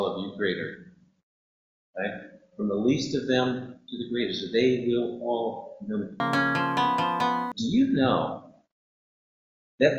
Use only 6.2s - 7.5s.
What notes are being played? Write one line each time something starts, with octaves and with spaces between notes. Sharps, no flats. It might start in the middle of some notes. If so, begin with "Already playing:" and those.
Already playing: C#3 F3 A#3
C#4
F3
B3
F3
B3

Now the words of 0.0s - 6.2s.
of you greater. Right? From the least of them to the greatest. They will all know.